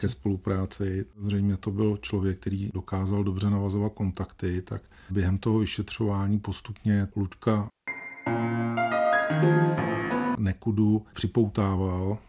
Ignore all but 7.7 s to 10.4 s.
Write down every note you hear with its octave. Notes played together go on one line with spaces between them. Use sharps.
C7
A#2
F5
D#5
G#6
D#3
F3
A1
B3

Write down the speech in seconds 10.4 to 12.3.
Nekudu připoutával.